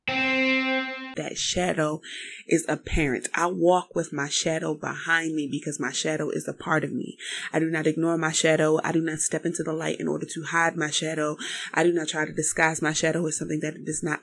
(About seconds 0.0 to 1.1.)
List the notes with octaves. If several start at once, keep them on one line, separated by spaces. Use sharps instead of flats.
C4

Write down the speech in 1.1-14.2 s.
that shadow is apparent. I walk with my shadow behind me because my shadow is a part of me. I do not ignore my shadow. I do not step into the light in order to hide my shadow. I do not try to disguise my shadow as something that it is not.